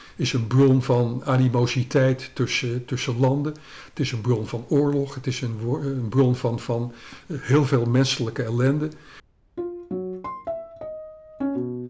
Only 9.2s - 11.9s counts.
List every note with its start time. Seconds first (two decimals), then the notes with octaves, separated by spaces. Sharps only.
9.57 F4
9.91 F#3
10.24 C6
10.47 E5
10.81 D#5
11.40 C#4
11.55 B2